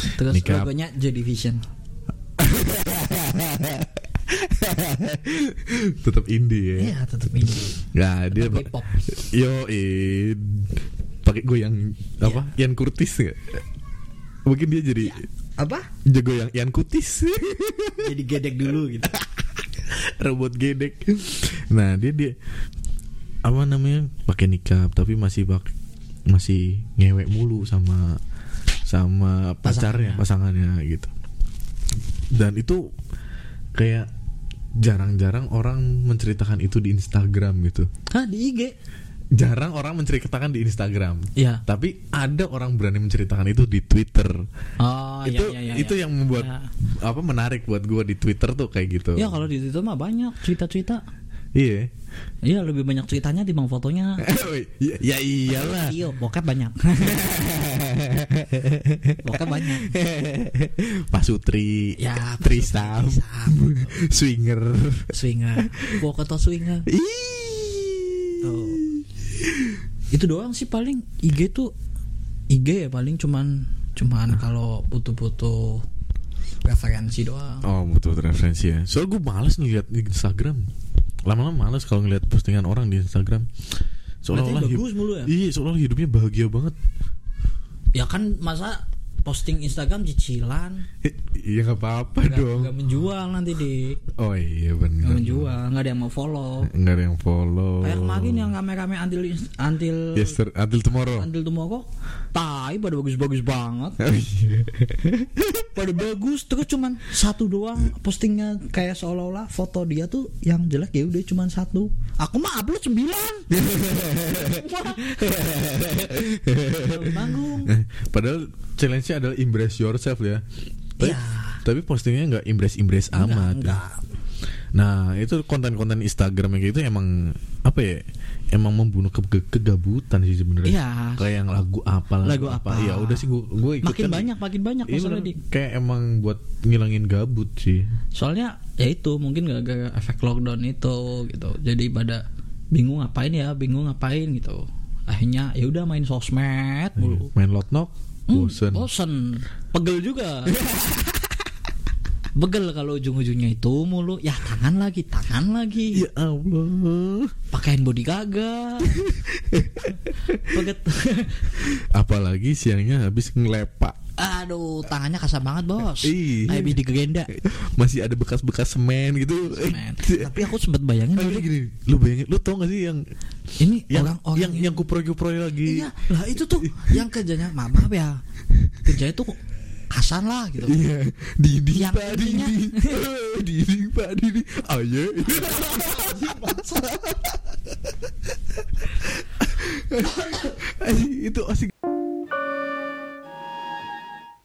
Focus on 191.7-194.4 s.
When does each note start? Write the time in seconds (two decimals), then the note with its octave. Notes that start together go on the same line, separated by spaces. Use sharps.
191.84 D4 F4
192.31 C#4 C#5 D5 D6 F#6
193.27 G#5 A#5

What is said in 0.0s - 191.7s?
Terus Nikap. logonya Joy Division. tetap indie ya Iya, tetap ini. Nah, dia hip-hop. Yo, eh, pakai goyang apa? Iya. Ian Curtis nggak? Mungkin dia jadi Apa? jago yang Ian Curtis. Jadi gedek dulu gitu. Robot gedek. Nah, dia dia apa namanya? Pakai nikah tapi masih pakai masih ngewek mulu sama sama pacarnya, pasangannya gitu. Dan itu kayak jarang-jarang orang menceritakan itu di Instagram gitu. Hah, di IG? jarang orang menceritakan di Instagram. Iya. Tapi ada orang berani menceritakan itu di Twitter. Oh, itu iya, iya, iya, itu iya. yang membuat Ya. apa menarik buat gue di Twitter tuh kayak gitu. Ya kalau di situ mah banyak cerita-cerita. Iya. Iya lebih banyak ceritanya dibanding fotonya. ya, ya iyalah. Iya, bokep banyak. bokep banyak. Pak Sutri, Ya, Trisam. Swinger. Swinger, atau swinger. Tuh. Itu doang sih paling IG tuh IG ya paling cuman cuman kalau butuh-butuh referensi doang. Oh betul referensi ya. Soal gue males nih lihat di Instagram. Lama-lama males kalau ngeliat postingan orang di Instagram. Seolah-olah hidup- bagus mulu ya? Iya, seolah hidupnya bahagia banget. Ya kan masa posting Instagram cicilan Iya nggak apa-apa dong. nggak menjual nanti di Oh iya benar. menjual nggak ada yang mau follow Nggak ada yang follow. kayak kemarin yang rame-rame antil antil Yester, until tomorrow. antil tomorrow tai pada bagus-bagus banget Oh, iya. pada bagus terus cuman satu doang postingnya kayak seolah-olah foto dia tuh yang jelek ya udah cuman satu aku mah upload sembilan tanggung Eh, Padahal challenge-nya adalah embrace yourself ya. Tapi, Iya. tapi postingnya nggak embrace embrace Enggak, amat. ya. enggak. Nah itu konten-konten Instagram yang kayak gitu emang apa ya? Emang membunuh ke ke- kegabutan sih sebenarnya. Iya. Kayak yang lagu apa Lagu apa. Ya udah sih gue gue ikut makin kan. banyak makin banyak bener. di kayak emang buat ngilangin gabut sih. soalnya ya itu mungkin gara-gara efek lockdown itu gitu jadi pada bingung ngapain ya bingung ngapain gitu akhirnya ya udah main sosmed mulu. Main lot knock, Hmm, bosen. bosen. Pegel juga Begel kalau ujung-ujungnya itu mulu ya tangan lagi tangan lagi Ya Allah. pakaian body kagak Peget. Apalagi siangnya habis ngelepak. aduh tangannya kasar banget bos Iya. kayak bidi gegenda Masih ada bekas-bekas semen gitu. Men, tapi aku sempet bayangin dulu, gini, lu bayangin, lu tau gak sih yang ini yang orang orang yang yang kuproy-kuproy lagi? Iya, lah itu tuh yang kerjanya maaf ya. Kerjanya tuh kasar lah gitu. Iya, Yang pak intinya- dinding, dinding pak dinding. Oh iya. Anjing, itu asik